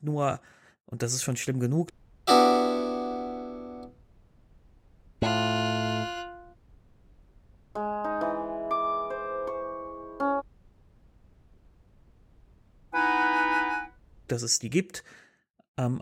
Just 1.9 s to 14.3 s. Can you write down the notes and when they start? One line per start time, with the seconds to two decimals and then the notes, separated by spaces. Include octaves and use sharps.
2.27 B3 D4 E4 F#4 G4 E5
5.22 A2 F4 F#6
7.75 G#3
8.04 D#4
8.21 E3
8.71 D6
9.10 C5
9.47 C#6
10.20 C#4
12.93 B3 D#4 E4 B4 F#5 G#5